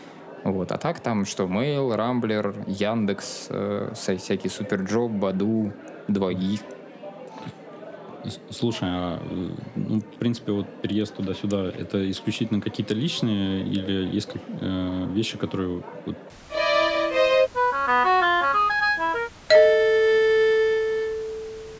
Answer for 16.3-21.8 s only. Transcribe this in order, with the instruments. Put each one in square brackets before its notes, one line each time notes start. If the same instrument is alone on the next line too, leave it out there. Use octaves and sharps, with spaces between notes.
[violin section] E4 D5 D#5
C5 D#5
[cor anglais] B4
C#4
B3
F#4
F4
C#4
G#4
G#5
G#5
E4
A#4
[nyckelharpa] A4 [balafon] D#5